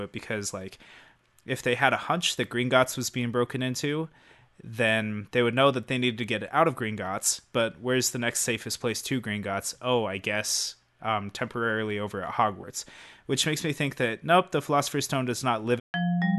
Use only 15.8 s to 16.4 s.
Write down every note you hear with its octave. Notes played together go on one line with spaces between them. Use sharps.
F3
G3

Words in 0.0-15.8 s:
it because, like, if they had a hunch that Gringotts was being broken into, then they would know that they needed to get it out of Gringotts. But where's the next safest place to Gringotts? Oh, I guess um, temporarily over at Hogwarts. Which makes me think that nope, the Philosopher's Stone does not live